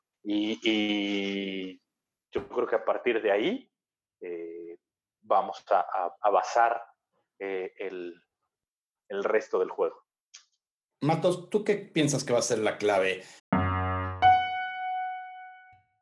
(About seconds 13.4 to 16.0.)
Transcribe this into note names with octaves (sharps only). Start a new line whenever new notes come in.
F#2
F#5